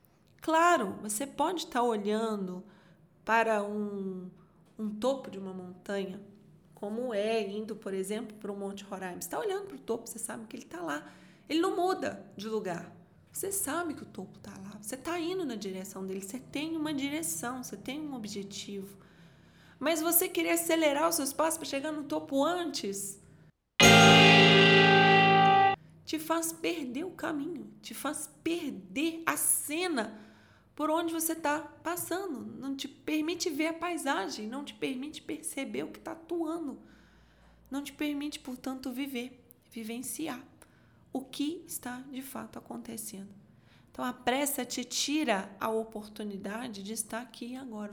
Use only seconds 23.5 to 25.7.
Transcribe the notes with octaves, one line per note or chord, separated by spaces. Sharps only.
A1 G4 G#4 A#4 F5